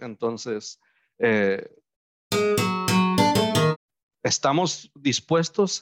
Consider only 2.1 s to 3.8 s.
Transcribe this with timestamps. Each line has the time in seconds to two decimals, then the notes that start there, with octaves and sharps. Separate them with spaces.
2.32 G#3
2.57 F#3
2.88 F#3
3.18 D4
3.35 A3
3.55 D#3